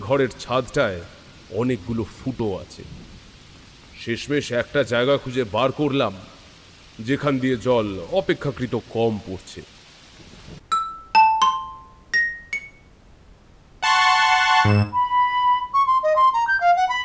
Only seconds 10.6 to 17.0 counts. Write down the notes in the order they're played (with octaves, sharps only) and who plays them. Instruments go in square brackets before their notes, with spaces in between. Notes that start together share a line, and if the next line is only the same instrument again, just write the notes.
[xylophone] E6
A5
C6
A#6
C#7
[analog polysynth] F#5 A5 C6 C#6 F#6
G#2 E7
[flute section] B5
[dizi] C#6
C6
D#5
C6
A#5
G6
F5
F#5
B5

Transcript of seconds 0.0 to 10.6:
ঘরের ছাদটায় অনেকগুলো ফুটো আছে। শেষমেশ একটা জায়গা খুঁজে বার করলাম, যেখান দিয়ে জল অপেক্ষাকৃত কম পড়ছে।